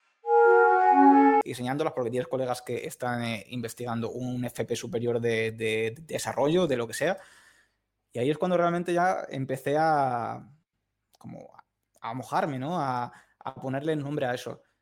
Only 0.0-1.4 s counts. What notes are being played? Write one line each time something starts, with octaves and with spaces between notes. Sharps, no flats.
A#4 G#5
F#4
F#4
C#4
A4